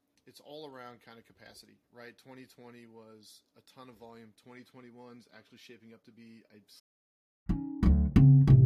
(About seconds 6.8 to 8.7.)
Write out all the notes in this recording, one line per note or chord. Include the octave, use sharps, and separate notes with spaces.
C#4 D#4
D2 F#3
C#3 C4
A1 C3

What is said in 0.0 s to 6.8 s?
it's all around kind of capacity, right? 2020 was a ton of volume. 2021's actually shaping up to be, I